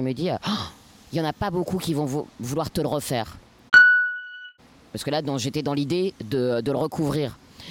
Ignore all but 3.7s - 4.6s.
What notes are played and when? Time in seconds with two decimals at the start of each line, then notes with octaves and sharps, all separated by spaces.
3.74 F#6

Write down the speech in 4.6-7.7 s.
parce que là, j'étais dans l'idée de, de le recouvrir.